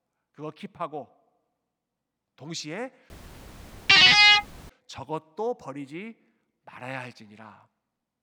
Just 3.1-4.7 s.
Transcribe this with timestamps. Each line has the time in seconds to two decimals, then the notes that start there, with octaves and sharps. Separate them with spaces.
3.90 G4
3.96 D#4
4.01 F#4
4.06 B3
4.11 G#4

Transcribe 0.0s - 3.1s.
그거 킵하고 동시에